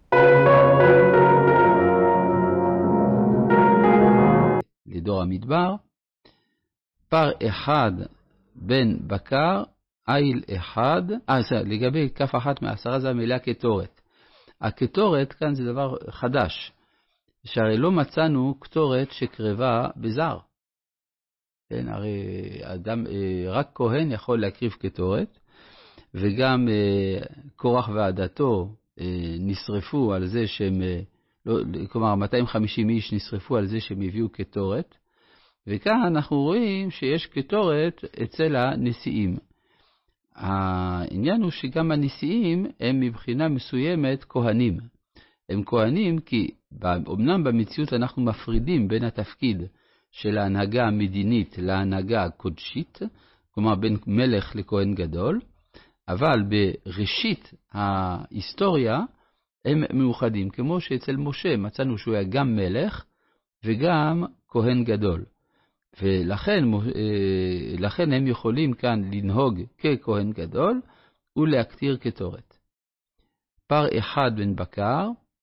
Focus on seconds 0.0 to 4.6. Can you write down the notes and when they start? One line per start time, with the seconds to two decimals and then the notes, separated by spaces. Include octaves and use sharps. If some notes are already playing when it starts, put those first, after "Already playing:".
0.12 C#3 B4
0.29 C#3
0.46 F2 C#5
0.63 C#3
0.80 F#3 B4
0.97 F#3
1.13 C#3 A#4
1.31 F2
1.47 F3 A#4
1.64 F#2
1.81 F3
1.98 F3
2.15 F#2
2.32 F#2
2.49 F3
2.66 F#2
2.83 C#2
3.00 B2
3.17 C#2
3.33 C#2
3.50 F#3 A#4
3.67 C#2
3.84 C#2 G#4
4.01 B2
4.18 D#2
4.35 F#3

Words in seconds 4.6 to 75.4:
לדור המדבר. פר אחד בן בקר, איל אחד, אה, לגבי כף אחת מעשרה זהב מלאה קטורת. הקטורת כאן זה דבר חדש, שהרי לא מצאנו קטורת שקרבה בזר. כן, הרי אדם, אה, רק כהן יכול להקריב קטורת, וגם אה, קורח ועדתו אה, נשרפו על זה שהם, לא, כלומר 250 איש נשרפו על זה שהם הביאו קטורת, וכאן אנחנו רואים שיש קטורת אצל הנשיאים. העניין הוא שגם הנשיאים הם מבחינה מסוימת כהנים. הם כהנים כי אמנם במציאות אנחנו מפרידים בין התפקיד של ההנהגה המדינית להנהגה הקודשית, כלומר בין מלך לכהן גדול, אבל בראשית ההיסטוריה הם מאוחדים, כמו שאצל משה מצאנו שהוא היה גם מלך וגם כהן גדול. ולכן אה, הם יכולים כאן לנהוג ככהן גדול ולהקטיר קטורת. פר אחד בן בקר,